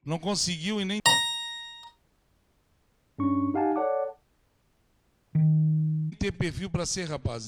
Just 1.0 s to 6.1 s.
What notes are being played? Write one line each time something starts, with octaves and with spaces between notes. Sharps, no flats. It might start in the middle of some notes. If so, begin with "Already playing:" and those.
A#5
G2 C#4 D4 C#6
D#4 G4 F5 F#5 G#5 A5
A4 C#5 D5 F#5 A5 D6
D#3